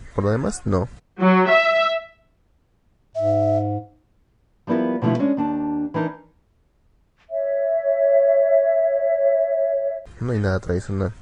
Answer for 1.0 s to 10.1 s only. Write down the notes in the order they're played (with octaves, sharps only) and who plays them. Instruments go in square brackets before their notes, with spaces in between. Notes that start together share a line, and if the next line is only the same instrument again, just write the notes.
[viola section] F#3
E5
[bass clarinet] G#2 [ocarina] E5
[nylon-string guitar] F3 G3 B3 E4 A#4
B2 D3 F3 A3 E4
G#3 C#4 D4
D#2 D4 A5
E3 D4 D#4 A#4
[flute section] C#5 E5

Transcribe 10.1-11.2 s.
No hay nada tradicional.